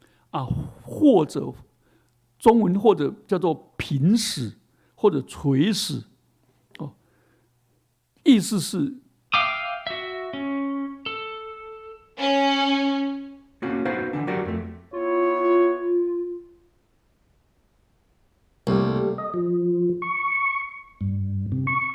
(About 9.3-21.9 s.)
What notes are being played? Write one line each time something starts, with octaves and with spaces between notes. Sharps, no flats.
E5 F5 G5 D6 D#6
F#4 E5
C#4
A4
C#4
A#3 C4 C#4 F#4
B3 D#4 F#4 B4 C5 F5
D3 E3 D4
F#3 F#4 G4 A#4 D5
F2 A3
B3 E4 F4 C#5
C2 G3 A3 A#3
D#5
F3
C#6
G2
C3
C#6